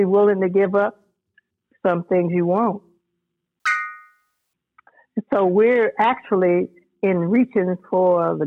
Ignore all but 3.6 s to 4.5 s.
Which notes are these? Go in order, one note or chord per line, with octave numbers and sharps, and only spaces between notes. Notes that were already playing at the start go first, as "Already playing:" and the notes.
D#6 F#6 A#6 C7 D7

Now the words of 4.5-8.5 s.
So we're actually in reaching for the